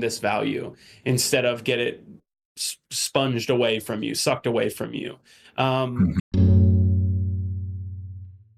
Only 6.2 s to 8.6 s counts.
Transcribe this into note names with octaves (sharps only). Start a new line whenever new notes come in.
F#2 A2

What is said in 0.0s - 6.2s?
this value instead of get it sponged away from you, sucked away from you. Um, mm-hmm.